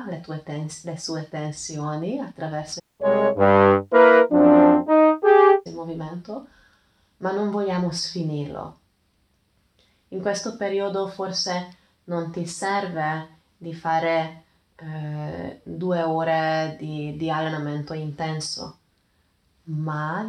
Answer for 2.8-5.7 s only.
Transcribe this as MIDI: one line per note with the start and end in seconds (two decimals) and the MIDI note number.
3.02 3.28 36
3.02 3.28 56
3.02 3.28 73
3.37 3.75 43
3.93 4.21 58
3.93 4.21 64
3.93 4.21 70
3.93 4.21 71
4.32 4.78 42
4.32 4.78 53
4.32 4.78 60
4.32 4.78 62
4.88 5.12 63
5.24 5.53 67
5.24 5.53 68